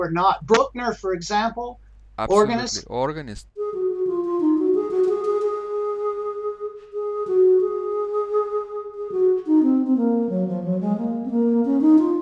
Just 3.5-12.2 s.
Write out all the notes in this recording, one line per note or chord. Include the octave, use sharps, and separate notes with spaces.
G#4
F#4
F#4
F4
F4
D#4
F#4
G#4
F#4
F#4
G#4
G#4
G#4
G#4
F#4
G#4
G#4
F#4
D#4
C4
C4
A#3
F#3
F3
F#3
G#3
A#3
C4
A#3
C#4
D#4
F4